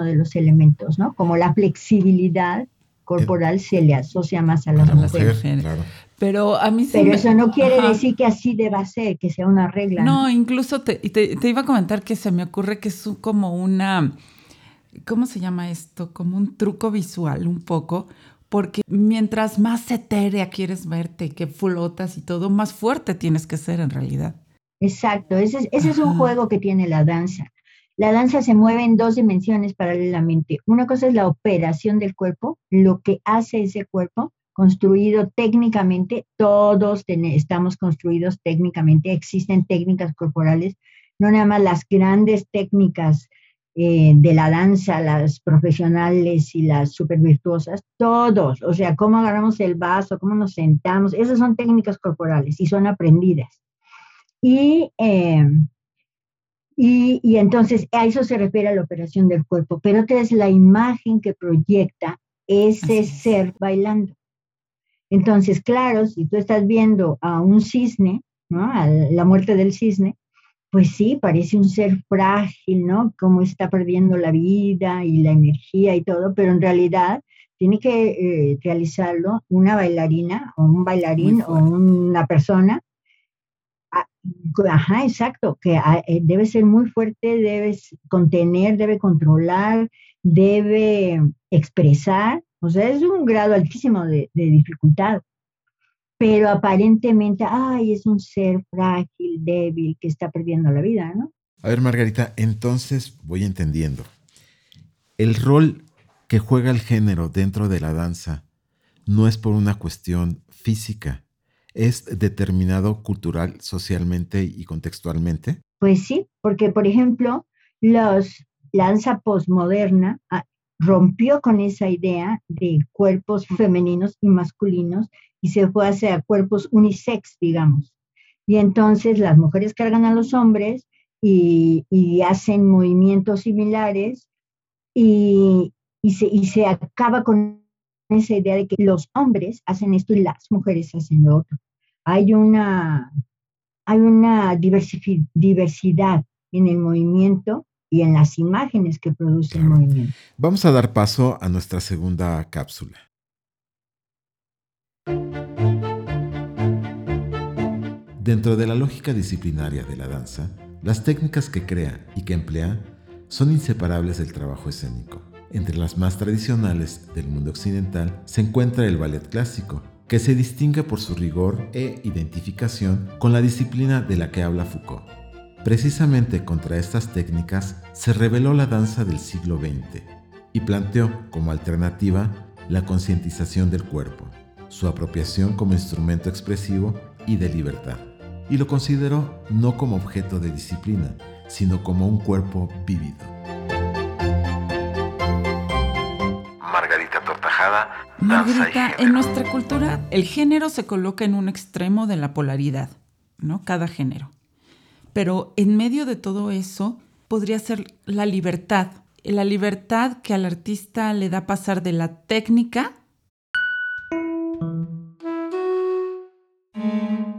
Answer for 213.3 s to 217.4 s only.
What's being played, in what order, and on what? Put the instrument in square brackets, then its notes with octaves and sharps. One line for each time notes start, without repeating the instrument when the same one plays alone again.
[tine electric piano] F#6
E4
E3
[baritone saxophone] E4
F#4
[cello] G#3 A3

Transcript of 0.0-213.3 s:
de los elementos, ¿no? Como la flexibilidad corporal se le asocia más a las mujeres. Pero a mí Pero eso no quiere decir que así deba ser, que sea una regla. No, incluso te, te, iba a comentar que se me ocurre que es como una, ¿cómo se llama esto? Como un truco visual un poco, porque mientras más etérea quieres verte, que flotas y todo, más fuerte tienes que ser en realidad. Exacto, ese, ese es un juego que tiene la danza. La danza se mueve en dos dimensiones paralelamente. Una cosa es la operación del cuerpo, lo que hace ese cuerpo, construido técnicamente, todos estamos construidos técnicamente, existen técnicas corporales, no nada más las grandes técnicas eh, de la danza, las profesionales y las super virtuosas, todos, o sea, cómo agarramos el vaso, cómo nos sentamos, esas son técnicas corporales y son aprendidas. Y, eh, y, y, entonces a eso se refiere a la operación del cuerpo, pero otra es la imagen que proyecta ese ser bailando. Entonces, claro, si tú estás viendo a un cisne, ¿no? A la muerte del cisne, pues sí, parece un ser frágil, ¿no? Cómo está perdiendo la vida y la energía y todo, pero en realidad tiene que eh, realizarlo una bailarina o un bailarín o una persona. Ajá, exacto, que ah, eh, debe ser muy fuerte, debe contener, debe controlar, debe expresar, o sea, es un grado altísimo de dificultad pero aparentemente, ay, es un ser frágil, débil, que está perdiendo la vida, ¿no? A ver, Margarita, entonces voy entendiendo. El rol que juega el género dentro de la danza no es por una cuestión física, es determinado cultural, socialmente y contextualmente. Pues sí, porque por ejemplo, los, la danza postmoderna ah, rompió con esa idea de cuerpos femeninos y masculinos y se fue hacia cuerpos unisex, digamos. Y entonces las mujeres cargan a los hombres y, hacen movimientos similares y, se, y se acaba con esa idea de que los hombres hacen esto y las mujeres hacen lo otro. Hay una, hay una diversidad en el movimiento y en las imágenes que produce el movimiento. Vamos a dar paso a nuestra segunda cápsula. Dentro de la lógica disciplinaria de la danza, las técnicas que crea y que emplea son inseparables del trabajo escénico. Entre las más tradicionales del mundo occidental se encuentra el ballet clásico, que se distingue por su rigor e identificación con la disciplina de la que habla Foucault. Precisamente contra estas técnicas se reveló la danza del siglo XX y planteó como alternativa la concientización del cuerpo, su apropiación como instrumento expresivo y de libertad y lo consideró no como objeto de disciplina, sino como un cuerpo vívido. Margarita, en nuestra cultura el género se coloca en un extremo de la polaridad, ¿no? Cada género. Pero en medio de todo eso podría ser la libertad, la libertad que al artista le da pasar de la técnica